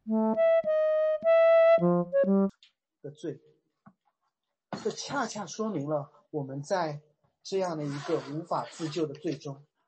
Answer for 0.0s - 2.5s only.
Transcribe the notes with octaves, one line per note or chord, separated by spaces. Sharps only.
A3
E5
D#5
E5
F3
C#5
G3